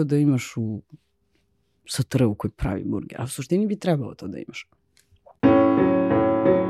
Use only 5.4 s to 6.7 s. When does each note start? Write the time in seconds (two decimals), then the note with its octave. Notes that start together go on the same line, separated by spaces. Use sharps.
5.43 A2 C#4
5.77 F#3
6.10 A2
6.45 F#3